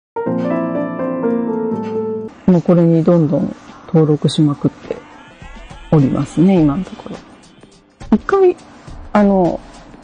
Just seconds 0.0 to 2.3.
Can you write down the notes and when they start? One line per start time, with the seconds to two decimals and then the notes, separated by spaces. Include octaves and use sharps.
0.16 A#4
0.26 A#2 F3 C4 C5
0.44 D5
0.50 E4 E5
0.75 D4 D5
0.99 C4 C5
1.23 A#3 A#4
1.47 A3 A4
1.71 A2 G3 A3 A4
1.95 A3 A4